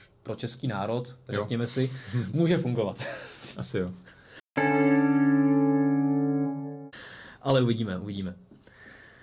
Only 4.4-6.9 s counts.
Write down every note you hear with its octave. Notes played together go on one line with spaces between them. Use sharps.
D3 C#4 A4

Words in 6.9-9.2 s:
Ale uvidíme, uvidíme.